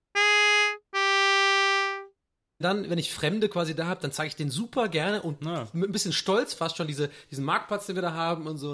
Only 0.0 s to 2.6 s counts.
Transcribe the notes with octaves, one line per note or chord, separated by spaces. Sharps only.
G#4
G4